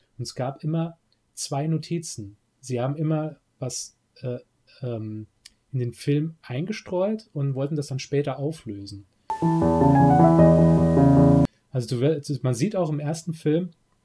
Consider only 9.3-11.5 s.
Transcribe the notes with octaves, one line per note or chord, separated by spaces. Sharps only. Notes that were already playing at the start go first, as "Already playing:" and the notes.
Already playing: A5
E3
E2
C#3 A5
E2 G#5
F#5
E3 E5
E2 D#5
E3
E2
C#3
E2